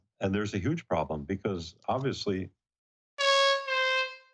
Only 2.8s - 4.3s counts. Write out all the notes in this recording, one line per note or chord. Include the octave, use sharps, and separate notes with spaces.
C#5
C5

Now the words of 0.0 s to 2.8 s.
and there's a huge problem because obviously